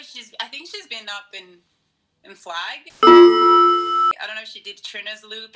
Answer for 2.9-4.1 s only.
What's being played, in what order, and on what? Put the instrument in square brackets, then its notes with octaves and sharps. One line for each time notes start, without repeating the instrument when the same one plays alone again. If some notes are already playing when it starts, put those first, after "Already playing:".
[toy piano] F4 A4 [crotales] E6